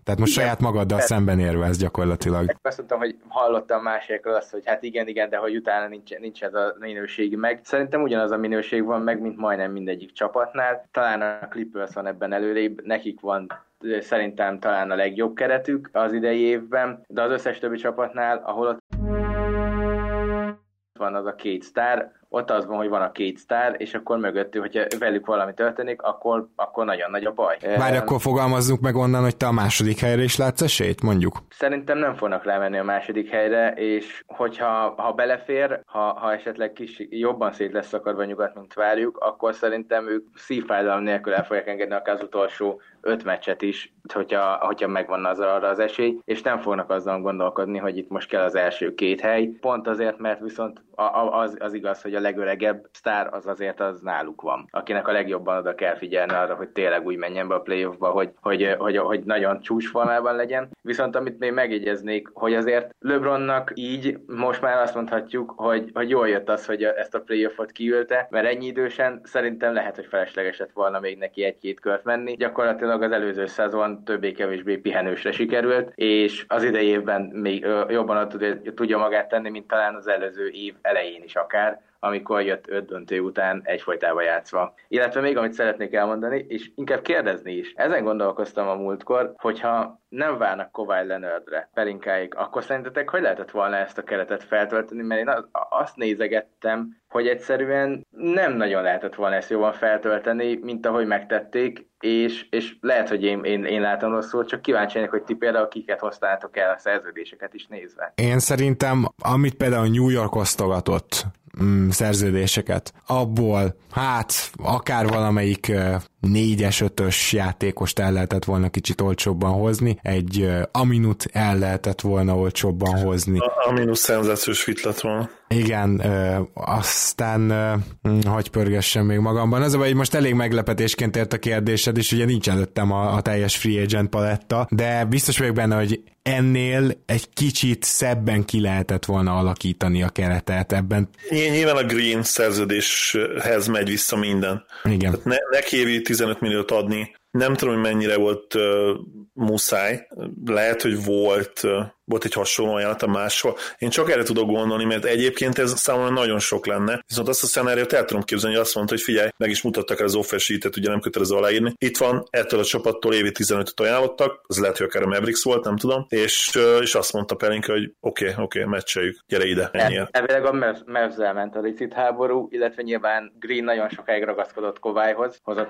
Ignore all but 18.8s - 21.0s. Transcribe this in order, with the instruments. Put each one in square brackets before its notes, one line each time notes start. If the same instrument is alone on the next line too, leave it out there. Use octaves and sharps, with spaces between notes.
[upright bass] G1 [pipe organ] G#3